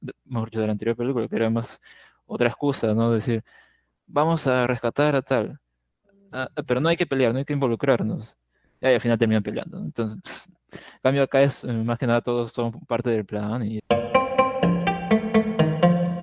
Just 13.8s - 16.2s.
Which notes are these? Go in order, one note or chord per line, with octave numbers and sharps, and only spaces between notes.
A#2
C4
C4
A#1
G4
A3
A3
D#3
F3